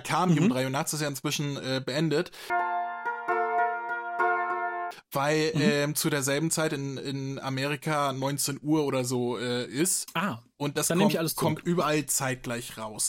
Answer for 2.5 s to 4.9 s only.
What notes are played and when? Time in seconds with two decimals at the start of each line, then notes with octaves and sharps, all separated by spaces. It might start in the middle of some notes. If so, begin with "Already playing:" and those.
Already playing: A#3 F4 C6
2.59 A5
3.05 A#4
3.28 A#3 F4 A4
3.58 A#4
3.89 A#4
4.19 A#3 F4 A4
4.50 F4